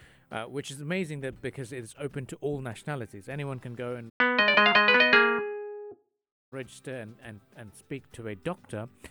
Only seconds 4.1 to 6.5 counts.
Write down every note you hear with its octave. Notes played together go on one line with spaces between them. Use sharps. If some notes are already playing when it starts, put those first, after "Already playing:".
B3
G#3 D#5
D5
G#3 D#5
F5
G#3 D#5
B4
B3
D#5
A#3 G#4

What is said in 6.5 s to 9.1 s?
register and, and, and speak to a doctor.